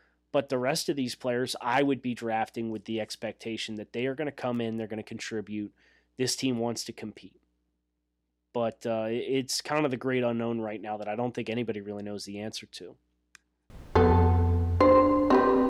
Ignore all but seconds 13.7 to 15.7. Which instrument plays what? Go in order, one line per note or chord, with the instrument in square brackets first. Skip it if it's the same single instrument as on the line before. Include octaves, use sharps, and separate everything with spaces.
[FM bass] F2 [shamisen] B3 A4
[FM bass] D4 [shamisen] C5
[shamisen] C4 G4 B4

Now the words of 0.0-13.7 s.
But the rest of these players, I would be drafting with the expectation that they are going to come in, they're going to contribute. This team wants to compete but uh, it's kind of the great unknown right now that I don't think anybody really knows the answer to.